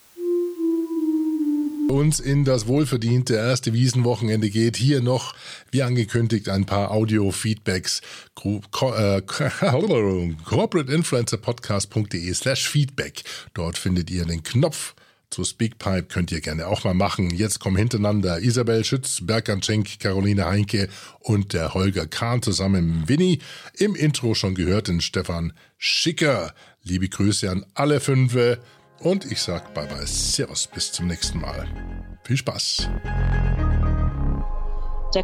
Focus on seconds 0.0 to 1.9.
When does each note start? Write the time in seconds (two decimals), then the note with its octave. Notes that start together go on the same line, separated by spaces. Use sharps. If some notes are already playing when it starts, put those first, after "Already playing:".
0.17 F4
0.56 E4
0.94 D#4
1.34 D4
1.65 C#4
1.71 D4